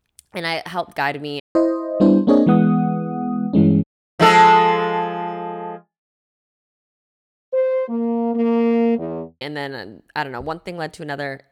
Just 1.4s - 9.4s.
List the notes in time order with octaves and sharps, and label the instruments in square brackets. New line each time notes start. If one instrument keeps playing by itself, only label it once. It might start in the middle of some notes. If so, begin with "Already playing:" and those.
[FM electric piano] E4 C5 D#5
G3 B3 D4 E4 C5
A#3 C4 D4 G#4 C#5 D#5
E3 G#3 B3 F#5 D#6
G2 E3 G#3 C#4
[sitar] F3 G#3 A4
[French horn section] C5
A#3
A#3
E2